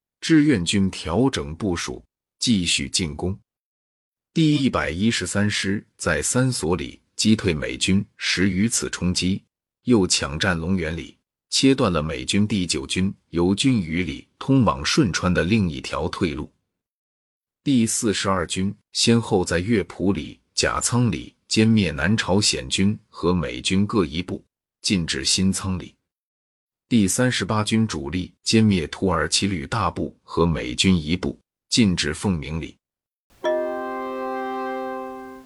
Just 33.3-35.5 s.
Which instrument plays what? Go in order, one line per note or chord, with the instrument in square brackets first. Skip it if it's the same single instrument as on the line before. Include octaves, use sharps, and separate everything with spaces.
[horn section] C4 G4 C5 [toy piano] F4 D#5